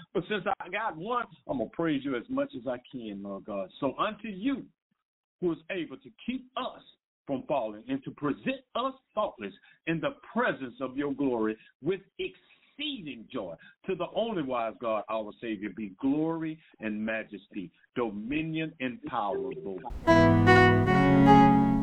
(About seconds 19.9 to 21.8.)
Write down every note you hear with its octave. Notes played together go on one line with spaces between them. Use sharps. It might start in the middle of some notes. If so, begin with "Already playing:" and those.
G#2 E3 B3 E4
F#4
D2 C#3 F#3 A3 C#4 F#4
G#4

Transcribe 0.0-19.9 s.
But since I got one, I'm going to praise you as much as I can, Lord God. So unto you, who is able to keep us from falling and to present us faultless in the presence of your glory with exceeding joy. To the only wise God, our Savior, be glory and majesty, dominion and power, both